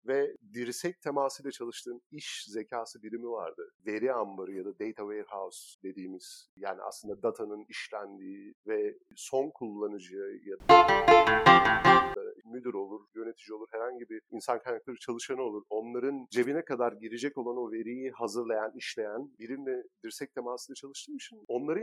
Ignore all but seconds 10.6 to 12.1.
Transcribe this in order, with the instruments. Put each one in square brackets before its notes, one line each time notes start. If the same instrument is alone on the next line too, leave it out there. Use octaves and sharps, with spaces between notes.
[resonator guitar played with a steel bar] F4 A4
G3
F4 A4
A2
F3 C4 G4
A2
F3 C4 G4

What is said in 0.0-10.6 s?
Ve dirsek temasıyla çalıştığım iş zekası birimi vardı. Veri ambarı ya da data warehouse dediğimiz yani aslında datanın işlendiği ve son kullanıcı ya